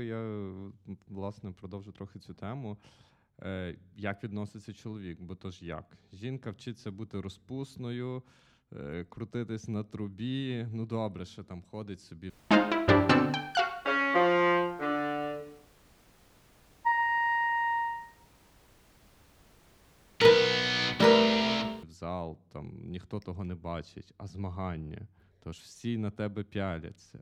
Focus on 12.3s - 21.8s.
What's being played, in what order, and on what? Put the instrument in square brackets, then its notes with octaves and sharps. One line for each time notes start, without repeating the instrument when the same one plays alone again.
[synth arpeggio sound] G#3 D#4 F4 C5 F5
E4
G2 F3 D4 E4 G4
B2 D3 C4 D5 E6 C#7
G5
F#4 F5 F#6
[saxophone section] C#4
F3
D3
[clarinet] A#5
[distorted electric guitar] B1 B3 [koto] A#4 B4
[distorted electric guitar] C2 [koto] G3 A#4 B4 [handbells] A3 A#5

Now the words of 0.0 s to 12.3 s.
я власне продовжу трохи цю тему. Е, як відноситься чоловік? Бо то ж як? Жінка вчиться бути розпусною, е, крутитись на трубі. Ну добре, що там ходить собі